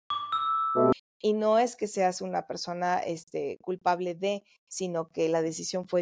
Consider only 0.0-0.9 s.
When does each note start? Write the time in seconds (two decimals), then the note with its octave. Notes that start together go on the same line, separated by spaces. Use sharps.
0.10 D6
0.32 E6
0.75 B2 A3 C4 G4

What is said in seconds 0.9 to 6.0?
y no es que seas una persona este, culpable de, sino que la decisión fue